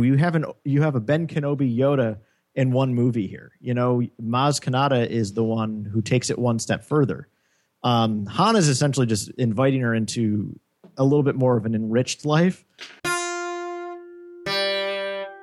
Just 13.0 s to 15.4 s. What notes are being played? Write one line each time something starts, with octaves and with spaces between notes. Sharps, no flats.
F4
G3